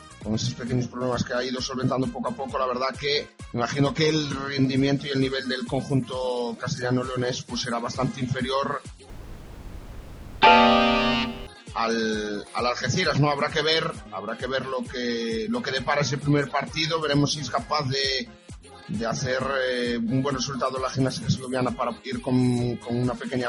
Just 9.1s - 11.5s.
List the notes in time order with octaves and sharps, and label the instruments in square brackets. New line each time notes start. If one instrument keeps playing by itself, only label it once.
[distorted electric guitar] C3 [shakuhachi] A#3 [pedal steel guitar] G4 D5 D#5 [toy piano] B4 F5 A5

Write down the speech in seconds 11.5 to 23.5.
al, al Algeciras, ¿no? Habrá que ver, habrá que ver lo que, lo que depara ese primer partido, veremos si es capaz de, de hacer eh, un buen resultado la gimnasia segoviana para ir con, con una pequeña